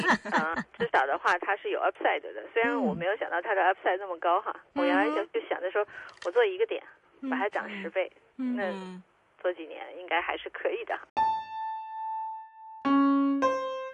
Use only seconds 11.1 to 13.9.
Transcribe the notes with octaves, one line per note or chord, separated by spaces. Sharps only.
A5
C#4
C5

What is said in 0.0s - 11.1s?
呃，至少的话，它是有 upside 的。虽然我没有想到它的 upside 那么高哈，我原来就就想着说，我做一个点，把它涨十倍，那嗯做几年应该还是可以的哈。